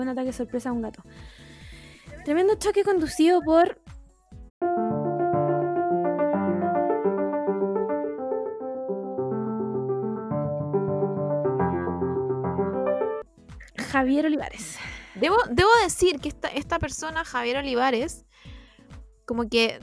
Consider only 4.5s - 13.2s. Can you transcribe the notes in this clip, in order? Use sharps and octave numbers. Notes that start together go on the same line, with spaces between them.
F4
A3
D3
F4
F4
D3
F4
F4
F4
F3
D4
D4
G2
F3
F4
D4
A4
G3
D4
D4
G3
G3
A4
D4
A4
C4
A4
A4
C4
C4
G3
C4
C3
A3
A3
C3
C3
G4
A3
A3
D3
D3
D3
G3
D3
G3
D3
D4
C3
F2
F3
F2
C3
C3
C3
F2
G3
C4
D5
A4